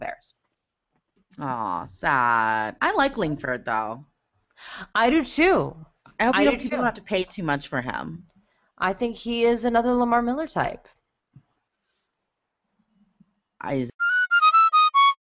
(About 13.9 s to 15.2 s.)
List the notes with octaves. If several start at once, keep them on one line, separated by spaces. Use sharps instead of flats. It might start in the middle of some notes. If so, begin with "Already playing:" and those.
F6
F#6
F6
D#6
E6
D#6
C#6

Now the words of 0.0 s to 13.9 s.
Bears. Aw, sad. I like Lingford though. I do too. I hope I you do don't, people too. don't have to pay too much for him. I think he is another Lamar Miller type. I,